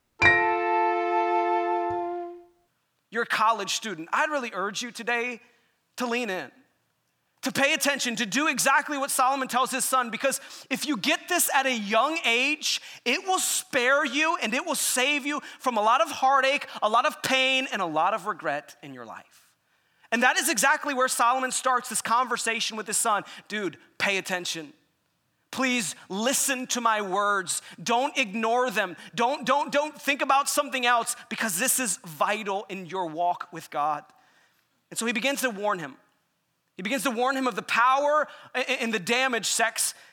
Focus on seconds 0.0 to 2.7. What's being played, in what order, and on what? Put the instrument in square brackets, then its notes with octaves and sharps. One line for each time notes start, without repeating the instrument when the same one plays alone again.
[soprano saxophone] F4 [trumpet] A4 [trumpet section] A5 [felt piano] A#6 D7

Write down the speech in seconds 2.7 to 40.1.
you're a college student, I'd really urge you today to lean in to pay attention, to do exactly what Solomon tells his son, because if you get this at a young age, it will spare you and it will save you from a lot of heartache, a lot of pain, and a lot of regret in your life. And that is exactly where Solomon starts this conversation with his son. Dude, pay attention. Please listen to my words. Don't ignore them. Don't, don't, don't think about something else because this is vital in your walk with God. And so he begins to warn him. He begins to warn him of the power and the damage sex